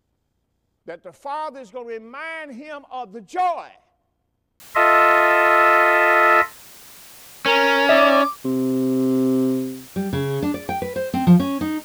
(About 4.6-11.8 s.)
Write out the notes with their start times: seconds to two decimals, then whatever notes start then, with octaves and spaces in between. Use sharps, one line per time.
4.75 F4 A4 D#5 E5
7.46 C#4 A#4
7.89 D#4 D5 E5 D6
8.45 C3
9.96 G3
10.13 C#3
10.42 D4
10.54 D5
10.69 G5
10.82 B4
10.96 C5
11.14 C4
11.27 F3
11.40 C#4
11.61 D#4